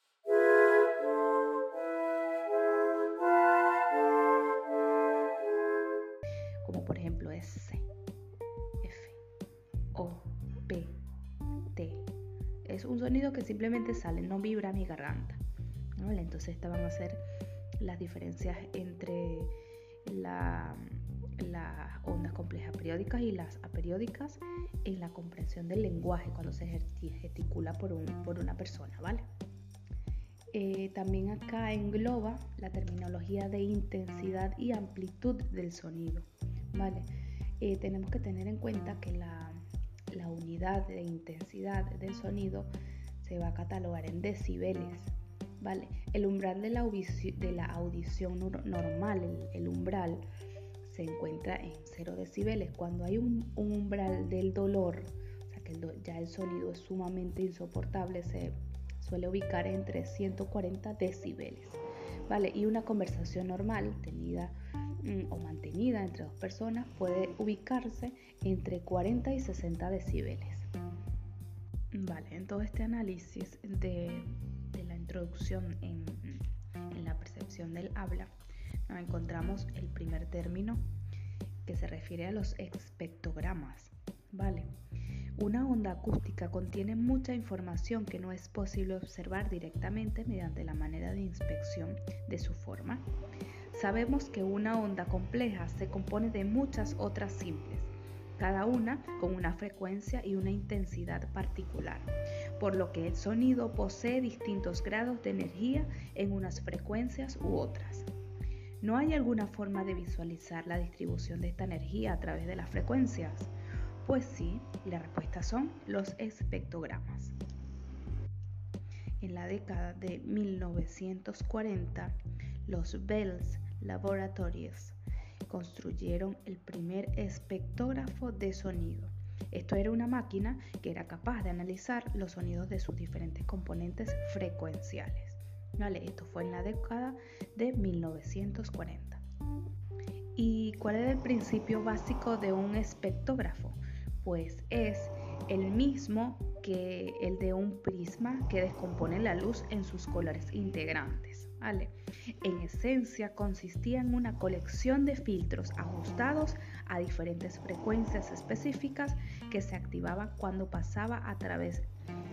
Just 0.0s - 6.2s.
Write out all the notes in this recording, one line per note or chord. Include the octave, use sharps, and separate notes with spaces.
F4 G#4 B4 E5
D4 A4 C5
E4 B4 E5 G#5
E4 G#4 C5
F4 B4 F5 A5
D4 A4 C5
D4 A4 C5 E5 G#5
E4 G#4 C5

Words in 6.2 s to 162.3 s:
como por ejemplo S, F, O, P, T. Es un sonido que simplemente sale, no vibra mi garganta. Entonces estas van a ser las diferencias entre la las ondas complejas periódicas y las aperiódicas en la comprensión del lenguaje cuando se gesticula por, por una persona, ¿vale? Eh, también acá engloba la terminología de intensidad y amplitud del sonido. ¿vale? Eh, tenemos que tener en cuenta que la, la, unidad de intensidad del sonido se va a catalogar en decibeles. ¿vale? El umbral de la audición normal, el, umbral, se encuentra en 0 decibeles. Cuando hay un, umbral del dolor, o sea que ya el sonido es sumamente insoportable, se suele ubicar entre 140 decibeles. ¿vale? Y una conversación normal, tenida mm, o mantenida entre dos personas, puede ubicarse entre 40 y 60 decibeles. Vale, en todo este análisis de, la introducción en, la percepción del habla, encontramos el primer término que se refiere a los espectrogramas. ¿vale? Una onda acústica contiene mucha información que no es posible observar directamente mediante la manera de inspección de su forma. Sabemos que una onda compleja se compone de muchas otras simples, cada una con una frecuencia y una intensidad particular, por lo que el sonido posee distintos grados de energía en unas frecuencias u otras. ¿No hay alguna forma de visualizar la distribución de esta energía a través de las frecuencias? Pues sí, la respuesta son los espectrogramas. En la década de 1940, los Bells Laboratories construyeron el primer espectrógrafo de sonido. Esto era una máquina que era capaz de analizar los sonidos de sus diferentes componentes frecuenciales. Vale, esto fue en la década de 1940. ¿Y cuál era el principio básico de un espectrógrafo? pues es el mismo que el de un prisma que descompone la luz en sus colores integrantes. ¿vale? En esencia consistía en una colección de filtros ajustados a diferentes frecuencias específicas que se activaban cuando pasaba a través